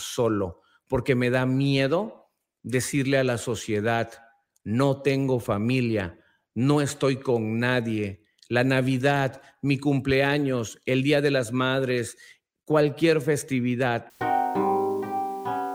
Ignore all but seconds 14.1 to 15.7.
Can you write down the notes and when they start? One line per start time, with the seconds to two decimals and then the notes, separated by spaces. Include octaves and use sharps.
14.21 C4 D#4 F#4 A#4
14.55 G#2 G3
15.02 G4
15.45 B3 C#4